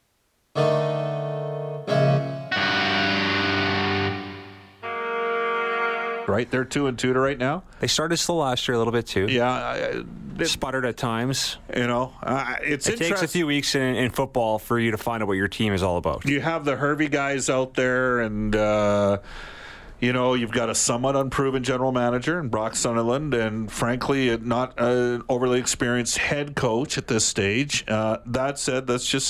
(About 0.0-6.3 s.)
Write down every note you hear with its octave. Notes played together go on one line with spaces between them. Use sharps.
D3 D#3 A3 D#4
A#1 C#3 G#3 C#4 E5
G2 F#4
F#3 G#3 A#3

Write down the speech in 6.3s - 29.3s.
Right? They're two and two to right now. They started slow last year a little bit too. Yeah, I- it- Sputtered at times. you know, uh, it's It takes a few weeks in, in football for you to find out what your team is all about. you have the Hervey guys out there, and uh, you know you've got a somewhat unproven general manager in Brock Sunderland, and frankly, not an overly experienced head coach at this stage. Uh, that said, let's just